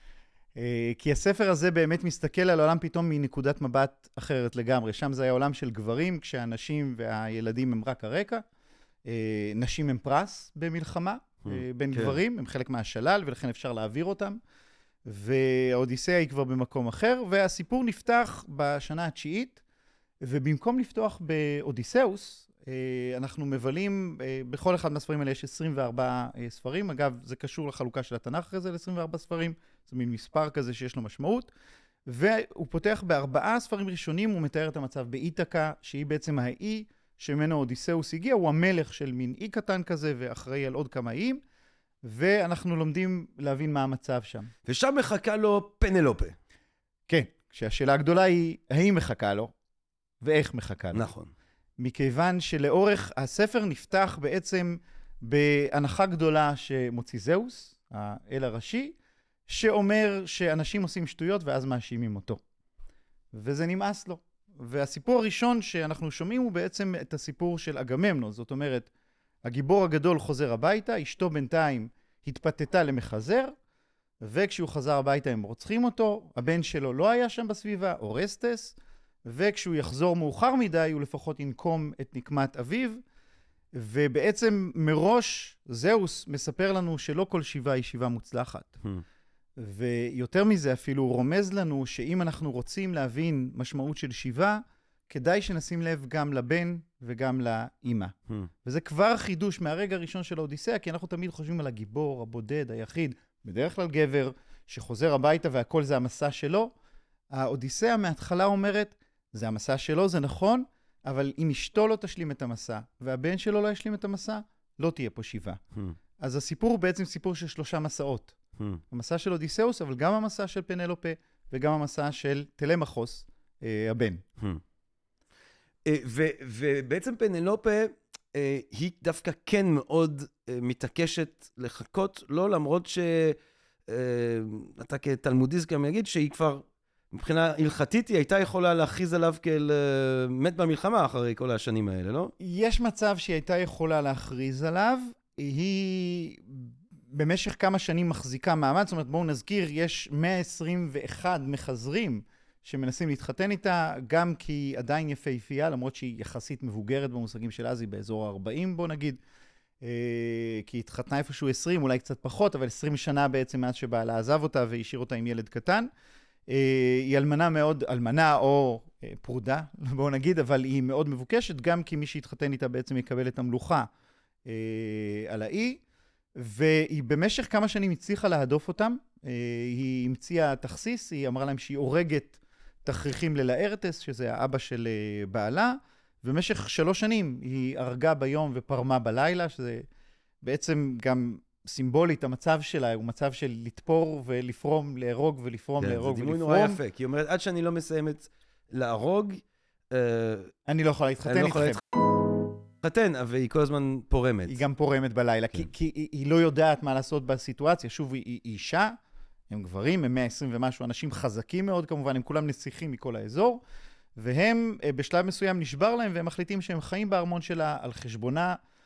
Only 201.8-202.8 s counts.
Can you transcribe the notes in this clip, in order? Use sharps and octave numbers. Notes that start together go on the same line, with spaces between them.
G#2 E3 G#3 B3 B5